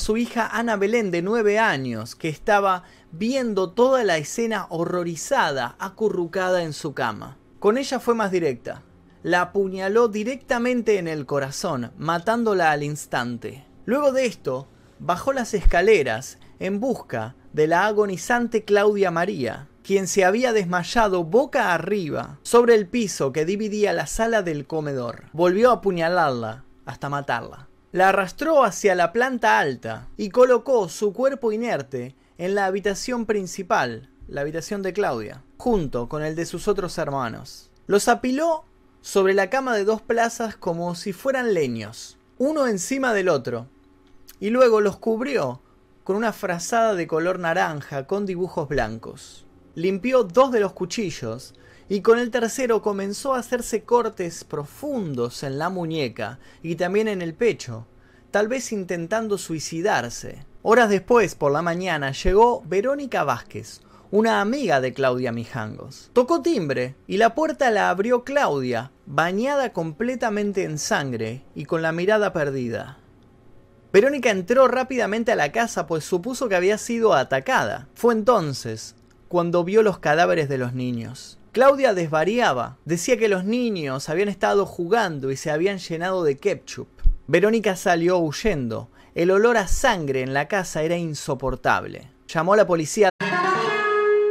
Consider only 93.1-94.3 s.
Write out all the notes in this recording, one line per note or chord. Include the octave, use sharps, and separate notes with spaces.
F#3
F4
F#4
A3
G#4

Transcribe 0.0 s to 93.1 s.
su hija Ana Belén de nueve años, que estaba viendo toda la escena horrorizada, acurrucada en su cama. Con ella fue más directa. La apuñaló directamente en el corazón, matándola al instante. Luego de esto, bajó las escaleras en busca de la agonizante Claudia María, quien se había desmayado boca arriba sobre el piso que dividía la sala del comedor. Volvió a apuñalarla hasta matarla. La arrastró hacia la planta alta y colocó su cuerpo inerte en la habitación principal, la habitación de Claudia, junto con el de sus otros hermanos. Los apiló sobre la cama de dos plazas como si fueran leños, uno encima del otro, y luego los cubrió con una frazada de color naranja con dibujos blancos limpió dos de los cuchillos y con el tercero comenzó a hacerse cortes profundos en la muñeca y también en el pecho, tal vez intentando suicidarse. Horas después, por la mañana, llegó Verónica Vázquez, una amiga de Claudia Mijangos. Tocó timbre y la puerta la abrió Claudia, bañada completamente en sangre y con la mirada perdida. Verónica entró rápidamente a la casa pues supuso que había sido atacada. Fue entonces cuando vio los cadáveres de los niños. Claudia desvariaba, decía que los niños habían estado jugando y se habían llenado de ketchup. Verónica salió huyendo. El olor a sangre en la casa era insoportable. Llamó a la policía